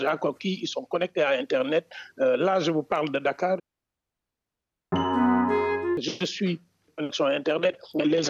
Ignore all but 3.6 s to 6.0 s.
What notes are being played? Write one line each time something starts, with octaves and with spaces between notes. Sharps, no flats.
F#2 F#7
B3
G#4
F4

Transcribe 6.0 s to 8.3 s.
Je suis sur Internet. Les